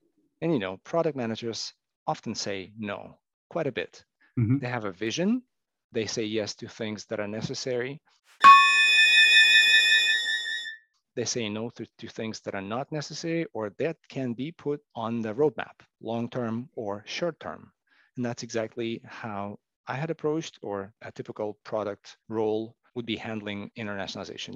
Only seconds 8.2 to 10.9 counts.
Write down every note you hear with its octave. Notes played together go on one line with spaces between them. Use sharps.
C#6 A6 A#6 D#7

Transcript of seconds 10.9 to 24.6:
they say no to, to things that are not necessary or that can be put on the roadmap, long term or short term. And that's exactly how I had approached, or a typical product role would be handling internationalization.